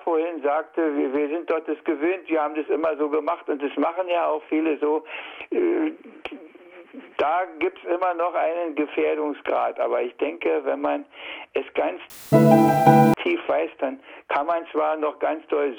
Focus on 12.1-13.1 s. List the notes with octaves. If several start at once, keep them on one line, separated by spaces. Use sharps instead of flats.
D3 A3 E4 B4 E5
G5
G5
D3 A3 E4 B4 G5